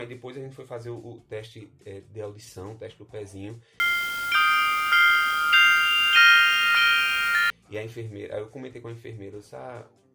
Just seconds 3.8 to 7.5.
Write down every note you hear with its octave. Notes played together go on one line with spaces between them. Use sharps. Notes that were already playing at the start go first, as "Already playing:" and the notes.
Already playing: F6 C7 G7
D#6 G6 D7 G7
F6 C7 G7
G6 C7 F7
F6 A#6 D#7 G7
F6 A#6 D7 G7
A6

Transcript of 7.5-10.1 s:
E a enfermeira, aí eu comentei com a enfermeira, eu disse, ah,